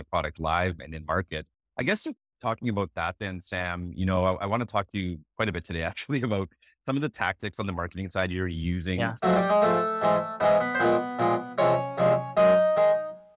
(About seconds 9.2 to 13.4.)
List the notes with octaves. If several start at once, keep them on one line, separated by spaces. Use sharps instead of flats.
G#2 F3 F#3 A3 F#4
G3 G4
G#3 G#4
G#2 F3 A3 A4
G#2 E3 G#3
G#2 E3 G#3 B3 B4
B3 B4
C5
A#2 F3 G#3 B3 B4
A#2 F3 G#3
E2 C3 F3 G#3 C#4 C#5
E2 C3 F3 G#3
F#2 D#3 G#3 D#4 D#5
D#3 G#3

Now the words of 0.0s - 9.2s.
the product live and in market. I guess just talking about that then, Sam, you know, I, I, want to talk to you quite a bit today actually about some of the tactics on the marketing side you're using yeah.